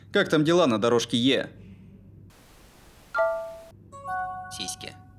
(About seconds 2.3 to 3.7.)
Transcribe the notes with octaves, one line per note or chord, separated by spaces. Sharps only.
E5 A5 D6 F6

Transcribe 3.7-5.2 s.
Сиськи.